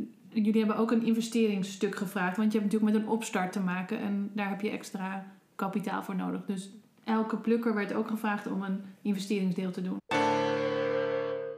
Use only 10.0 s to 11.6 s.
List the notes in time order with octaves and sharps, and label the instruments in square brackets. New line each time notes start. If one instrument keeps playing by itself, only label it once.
[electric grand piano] A2 D3 D4 [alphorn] A#4 [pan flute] C5 [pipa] F#5 A5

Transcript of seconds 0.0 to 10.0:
jullie hebben ook een investeringsstuk gevraagd. Want je hebt natuurlijk met een opstart te maken en daar heb je extra kapitaal voor nodig. Dus elke plukker werd ook gevraagd om een investeringsdeel te doen.